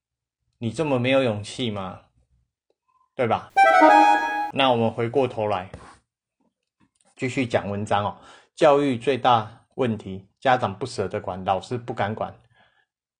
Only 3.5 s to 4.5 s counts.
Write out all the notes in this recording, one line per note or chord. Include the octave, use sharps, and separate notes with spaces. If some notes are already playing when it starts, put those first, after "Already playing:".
G5
E5
F#5
D#4
G#5